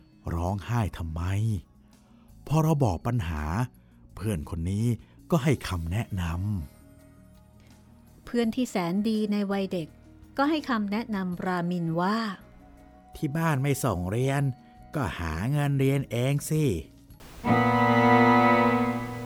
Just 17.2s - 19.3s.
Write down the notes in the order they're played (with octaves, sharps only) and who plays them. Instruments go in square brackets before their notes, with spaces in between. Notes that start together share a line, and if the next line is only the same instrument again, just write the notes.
[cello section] A#2 B3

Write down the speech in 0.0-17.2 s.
ร้องไห้ทำไมพอเราบอกปัญหาเพื่อนคนนี้ก็ให้คำแนะนำเพื่อนที่แสนดีในวัยเด็กก็ให้คำแนะนำรามินว่าที่บ้านไม่ส่งเรียนก็หาเงินเรียนเองสิ